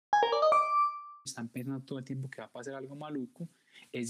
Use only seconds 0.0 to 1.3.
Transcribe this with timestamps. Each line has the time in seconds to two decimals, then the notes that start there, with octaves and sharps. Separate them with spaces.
0.13 G#5
0.23 A#4
0.32 D5
0.42 D#5
0.52 D6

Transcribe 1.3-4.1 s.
están pensando todo el tiempo que va a pasar algo maluco. Es